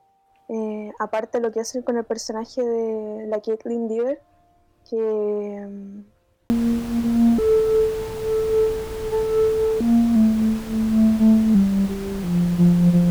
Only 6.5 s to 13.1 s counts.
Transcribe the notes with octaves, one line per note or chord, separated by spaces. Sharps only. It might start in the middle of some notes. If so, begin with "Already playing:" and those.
Already playing: A#3
A#3
A4
A4
A#3
A3
A3
G3
G3
F3
F3
F3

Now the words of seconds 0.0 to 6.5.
Eh, aparte lo que hacen con el personaje de la Caitlyn Dever, que mm,